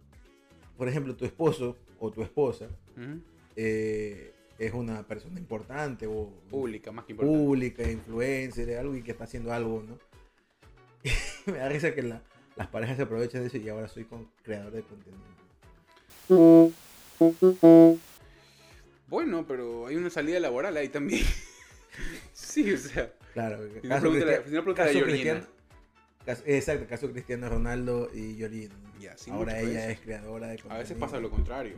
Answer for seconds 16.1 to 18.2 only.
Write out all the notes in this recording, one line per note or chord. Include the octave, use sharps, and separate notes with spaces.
F#3
E3
E3
F#3
E3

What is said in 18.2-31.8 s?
Bueno, pero hay una salida laboral ahí también. sí, o sea. Claro, Si no, Cristian- si no, caso caso- exacto, caso Cristiano Ronaldo y sí, Ahora ella veces. es creadora de A veces contenido, pasa lo contrario.